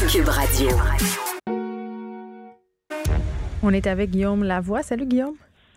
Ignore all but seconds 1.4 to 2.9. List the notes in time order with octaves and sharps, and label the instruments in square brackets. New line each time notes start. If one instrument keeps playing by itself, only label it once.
[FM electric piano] A3 [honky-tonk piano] F#4 A#4